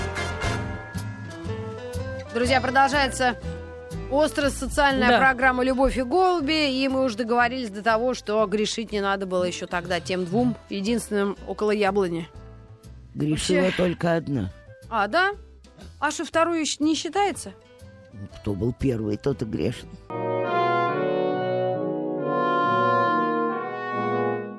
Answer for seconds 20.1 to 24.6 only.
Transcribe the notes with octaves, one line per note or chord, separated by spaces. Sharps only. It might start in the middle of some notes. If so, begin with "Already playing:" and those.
Already playing: A#2 F#3 A#3 D#4
B2 G#3 B3 F4
D3 F#3 B3 F#4
B2 F#3 B3
D#3 F#3 B3 G#4
D3 F#3 B3 F4
A#2 F#3 B3
D#3 A#3
B2 G#3 B3 F#4
A#2 G#3 B3